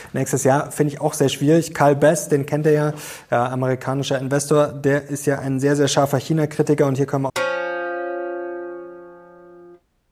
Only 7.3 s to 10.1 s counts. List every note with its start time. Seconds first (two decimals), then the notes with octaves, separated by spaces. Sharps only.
7.36 F3 C#4